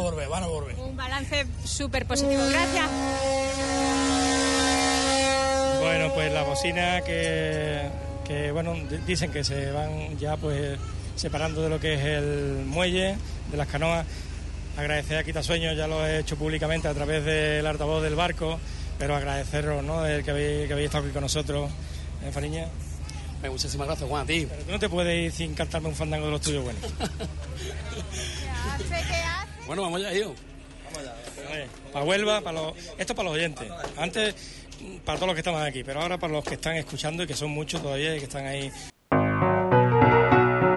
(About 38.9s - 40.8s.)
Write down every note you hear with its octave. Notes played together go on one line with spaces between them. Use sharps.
G#1
F#3
B2 B4
A#4
B1
A#4
B1 F#4
F#3